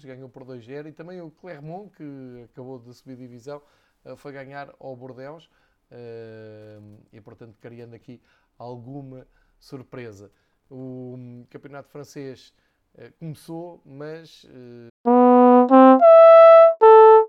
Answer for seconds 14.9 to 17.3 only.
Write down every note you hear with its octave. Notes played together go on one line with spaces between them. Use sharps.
B3
C4
E5
A4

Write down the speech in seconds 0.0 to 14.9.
ganhou por 2-0 e também o Clermont, que acabou de subir divisão, foi ganhar ao Bordeaux e portanto criando aqui alguma surpresa. O hum, campeonato francês começou, mas